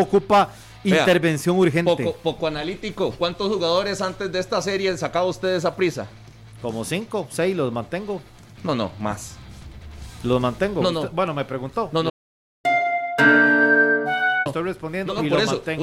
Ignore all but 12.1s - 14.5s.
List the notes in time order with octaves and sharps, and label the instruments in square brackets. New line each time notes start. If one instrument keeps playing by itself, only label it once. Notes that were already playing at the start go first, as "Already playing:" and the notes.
[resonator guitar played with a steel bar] F5
[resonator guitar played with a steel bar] D3 A3 A#3 [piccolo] G6
[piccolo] F#5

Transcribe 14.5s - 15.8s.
estoy respondiendo No, no, y por eso. mantengo.